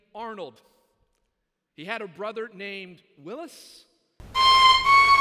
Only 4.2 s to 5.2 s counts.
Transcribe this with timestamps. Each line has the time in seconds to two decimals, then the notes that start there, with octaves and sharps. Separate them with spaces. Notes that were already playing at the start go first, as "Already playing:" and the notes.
4.38 C6
4.86 C#6